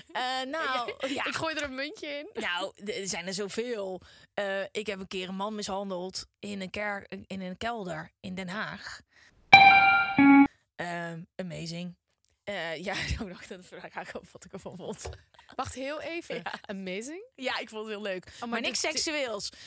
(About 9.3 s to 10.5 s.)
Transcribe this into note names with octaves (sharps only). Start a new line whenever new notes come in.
G5
F6
C#4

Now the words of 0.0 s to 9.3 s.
Eh, nou, ja. Ik gooi er een muntje in. Nou, er zijn er zoveel. Eh, ik heb een keer een man mishandeld in een, kerk, in een kelder in Den Haag.